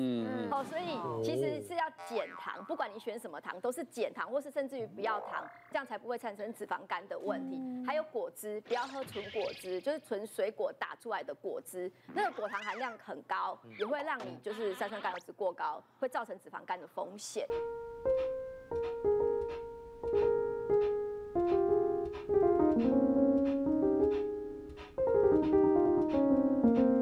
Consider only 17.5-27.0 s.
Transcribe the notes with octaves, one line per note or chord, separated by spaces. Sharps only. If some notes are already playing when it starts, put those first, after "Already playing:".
Already playing: A#4
C5
A#4
G#4
A#4
A#4
G#4
A#4
G#4
F4
G4
G#4
G#4
G4
F4
G4
D#4
A#3
C4
C#4
C#4
D#4
G4
G#4
C5
A#4
G#4
G4
D#4
D#4
G4
D#4
F4
F4
D#4
C#4
C4
A#3
C4